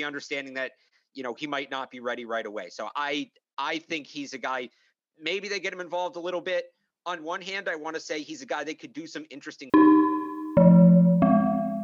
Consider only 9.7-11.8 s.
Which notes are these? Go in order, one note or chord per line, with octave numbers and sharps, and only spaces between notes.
D#4
F3
G#3